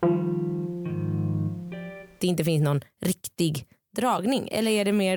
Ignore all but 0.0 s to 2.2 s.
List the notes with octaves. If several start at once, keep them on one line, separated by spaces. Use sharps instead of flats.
D#3 F3 G3
G#2 D#3
G4 D5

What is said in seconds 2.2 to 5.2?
det inte finns någon riktig dragning. Eller är det mer